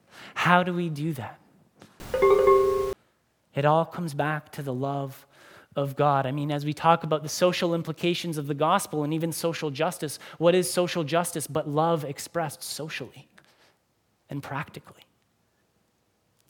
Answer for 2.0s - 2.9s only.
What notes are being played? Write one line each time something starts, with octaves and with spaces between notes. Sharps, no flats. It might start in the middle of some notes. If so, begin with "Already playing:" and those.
C5
G4
G#4
C5
G4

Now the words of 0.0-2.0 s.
How do we do that?